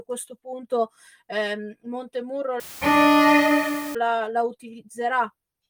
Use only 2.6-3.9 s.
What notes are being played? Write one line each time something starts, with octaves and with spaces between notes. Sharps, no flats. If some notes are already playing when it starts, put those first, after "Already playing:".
D4 D#5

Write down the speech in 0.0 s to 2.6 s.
questo punto ehm, Montemurro